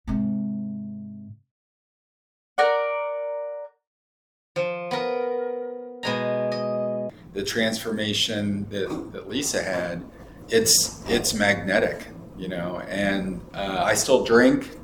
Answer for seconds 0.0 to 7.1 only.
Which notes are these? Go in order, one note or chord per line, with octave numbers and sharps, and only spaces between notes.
G#2 C3
A#4 D5 F#5
F3
B3 A#4
B2 G#3 A#5
D#5